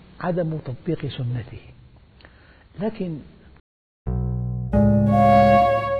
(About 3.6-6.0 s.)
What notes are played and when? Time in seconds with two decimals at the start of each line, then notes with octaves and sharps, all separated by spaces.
4.07 B1
4.73 C#2 A2 G#3 D5
5.12 C#5 F5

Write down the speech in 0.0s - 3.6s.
عدم تطبيق سنته. لكن